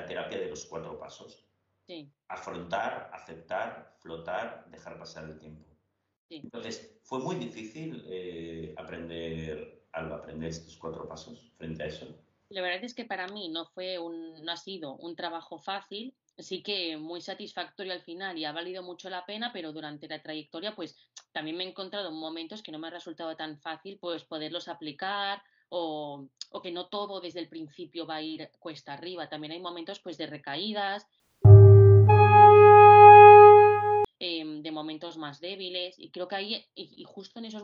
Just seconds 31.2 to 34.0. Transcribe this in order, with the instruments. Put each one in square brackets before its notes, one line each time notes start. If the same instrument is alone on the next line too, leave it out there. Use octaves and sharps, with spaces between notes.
[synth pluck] G#2 [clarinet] G4
[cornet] G#4 [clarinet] G#5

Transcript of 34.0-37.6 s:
em, de momentos más débiles y creo que ahí y, justo en esos